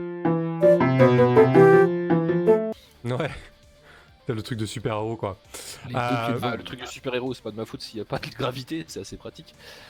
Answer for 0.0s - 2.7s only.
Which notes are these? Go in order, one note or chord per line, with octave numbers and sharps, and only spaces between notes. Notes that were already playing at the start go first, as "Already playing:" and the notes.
Already playing: F3
E3
F3 D5
C3
B2 C5
B2 B4
C3 A4
E3 G4
F3
E3
F3
A3 A4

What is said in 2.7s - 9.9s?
Ouais. C'est le truc de super-héros, quoi. Les Ah, le truc de super héros c'est pas de ma faute s'il y a pas de gravité, c'est assez pratique.